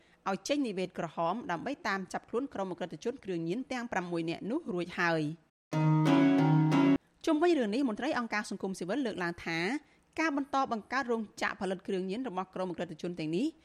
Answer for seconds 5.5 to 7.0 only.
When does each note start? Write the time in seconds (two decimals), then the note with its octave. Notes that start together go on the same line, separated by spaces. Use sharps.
5.73 D#3
6.06 F#3 C#4 E4
6.38 D#3
6.72 F#3 C#4 E4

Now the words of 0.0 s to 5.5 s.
ឲ្យចេញនិវេតក្រហមដើម្បីតាមចាប់ខ្លួនក្រុមអក្រិតជនគ្រឿងញៀនទាំង6នាក់នោះរួចហើយ